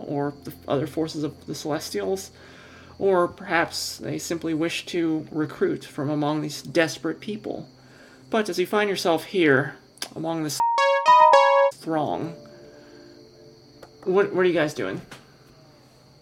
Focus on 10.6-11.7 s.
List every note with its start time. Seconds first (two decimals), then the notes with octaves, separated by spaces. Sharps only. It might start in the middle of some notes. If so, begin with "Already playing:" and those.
Already playing: A#5
10.78 C#5
11.06 D#5 B5
11.20 A#5
11.32 C#5 G#5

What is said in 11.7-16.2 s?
throng, what, what are you guys doing?